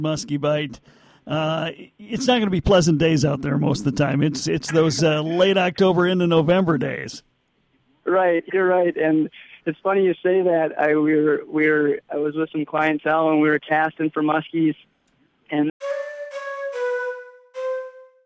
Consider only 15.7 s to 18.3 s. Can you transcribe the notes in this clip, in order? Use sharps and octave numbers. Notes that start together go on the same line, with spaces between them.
C#5
D5
C#5
B4
C5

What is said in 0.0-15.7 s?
muskie bite uh, it's not going to be pleasant days out there most of the time. It's it's those uh, late October into November days. Right, you're right, and it's funny you say that. I we were we were I was with some clientele and we were casting for muskies, and